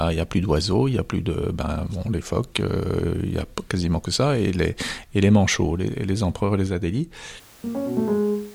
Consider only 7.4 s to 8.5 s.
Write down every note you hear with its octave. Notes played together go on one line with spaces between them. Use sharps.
A#3
C#4
B2
A3
G#3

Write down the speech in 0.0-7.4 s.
a, plus d'oiseaux, il n'y a plus de. Ben, bon, les phoques, euh, il n'y a quasiment que ça, et les, manchots, les, les empereurs et les adélies,